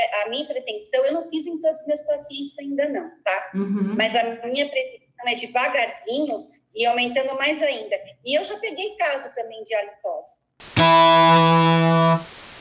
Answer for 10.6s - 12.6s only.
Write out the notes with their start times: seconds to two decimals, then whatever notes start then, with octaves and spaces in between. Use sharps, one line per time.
10.78 E3 E4